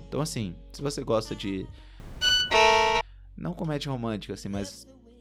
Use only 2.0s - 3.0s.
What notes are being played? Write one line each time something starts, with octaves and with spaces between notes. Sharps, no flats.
F#6
A3 A#4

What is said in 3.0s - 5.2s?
Não comédia romântica, assim, mas